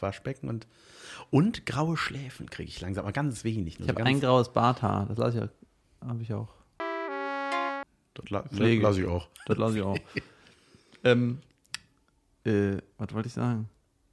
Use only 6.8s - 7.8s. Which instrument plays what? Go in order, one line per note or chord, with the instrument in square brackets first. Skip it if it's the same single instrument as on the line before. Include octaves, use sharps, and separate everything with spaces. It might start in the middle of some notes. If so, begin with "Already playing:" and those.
Already playing: [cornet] E4 [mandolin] G4
[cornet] C#4
[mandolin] F4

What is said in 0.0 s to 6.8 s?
Waschbecken und, und graue Schläfen kriege ich langsam, aber ganz wenig. Ich habe ein graues Barthaar, das lasse ich, habe ich auch.